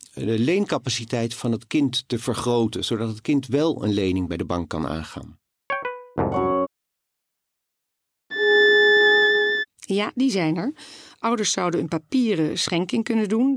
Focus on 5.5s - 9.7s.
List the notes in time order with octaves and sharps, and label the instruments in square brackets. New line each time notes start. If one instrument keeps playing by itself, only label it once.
[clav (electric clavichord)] C#5 G5
B4
C2 F2 G#2
[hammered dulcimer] F#2 C#5 F#5
[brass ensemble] G#4 [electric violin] A6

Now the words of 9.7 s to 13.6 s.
Ja, die zijn er. Ouders zouden een papieren schenking kunnen doen.